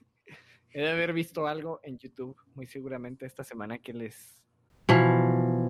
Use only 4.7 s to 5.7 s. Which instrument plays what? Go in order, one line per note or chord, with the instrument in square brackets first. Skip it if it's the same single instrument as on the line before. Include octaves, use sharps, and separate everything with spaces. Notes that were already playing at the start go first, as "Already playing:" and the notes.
[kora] B2 E3 F3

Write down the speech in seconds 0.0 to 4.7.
he de haber visto algo en YouTube, muy seguramente esta semana que les